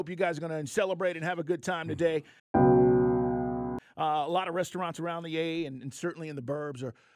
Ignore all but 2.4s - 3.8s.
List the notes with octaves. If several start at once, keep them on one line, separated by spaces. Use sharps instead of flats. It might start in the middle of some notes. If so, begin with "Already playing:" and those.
C#2 B2 F#3 G5